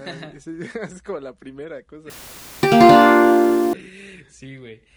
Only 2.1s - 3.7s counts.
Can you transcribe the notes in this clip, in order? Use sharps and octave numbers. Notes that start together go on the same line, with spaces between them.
G4
A#3
F4
D4